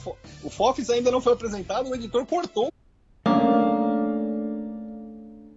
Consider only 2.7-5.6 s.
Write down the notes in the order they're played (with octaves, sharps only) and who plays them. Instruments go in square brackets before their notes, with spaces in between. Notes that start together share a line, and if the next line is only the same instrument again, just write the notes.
[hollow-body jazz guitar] A3 C#4 D4 [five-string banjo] A#3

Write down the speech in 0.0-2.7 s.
fo O Fofis ainda não foi apresentado, o editor cortou